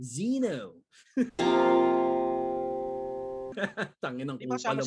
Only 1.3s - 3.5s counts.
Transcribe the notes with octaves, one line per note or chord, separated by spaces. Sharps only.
C3 F3 A#3 F4